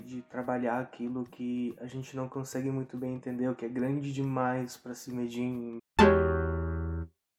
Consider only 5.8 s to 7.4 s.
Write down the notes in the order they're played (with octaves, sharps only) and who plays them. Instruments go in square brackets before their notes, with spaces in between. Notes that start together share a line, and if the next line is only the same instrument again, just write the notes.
[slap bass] E2 [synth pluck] G#3 A5 [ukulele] F#4 G4 C#5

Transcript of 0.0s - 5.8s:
de trabalhar aquilo que a gente não consegue muito bem entender, o que é grande demais para se medir em